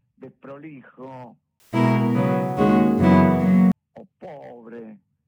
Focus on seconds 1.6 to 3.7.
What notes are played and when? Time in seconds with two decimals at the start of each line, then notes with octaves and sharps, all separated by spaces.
1.72 B2 G#3 B3 E4 A#4
2.14 C#3 F#3 B3
2.56 D#2 D#3 G#3 C#4 F#4
2.98 F#2 C#3 E3 B3 E4
3.40 F#3 A#3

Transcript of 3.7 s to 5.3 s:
o pobre